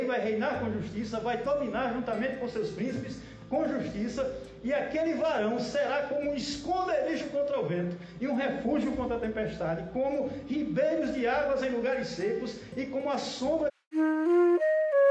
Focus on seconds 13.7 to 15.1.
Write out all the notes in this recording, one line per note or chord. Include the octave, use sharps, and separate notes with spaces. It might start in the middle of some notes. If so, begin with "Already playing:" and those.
D#4
F4
D#5
C#5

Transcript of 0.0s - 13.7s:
vai reinar com justiça, vai dominar juntamente com seus príncipes com justiça, e aquele varão será como um esconderijo contra o vento e um refúgio contra a tempestade, como ribeiros de águas em lugares secos e como a sombra